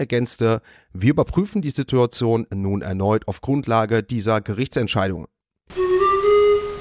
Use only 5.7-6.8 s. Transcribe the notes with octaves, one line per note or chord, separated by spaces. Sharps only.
F#4
F#4
G4
G#4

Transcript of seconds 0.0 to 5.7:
ergänzte, wir überprüfen die Situation nun erneut auf Grundlage dieser Gerichtsentscheidung.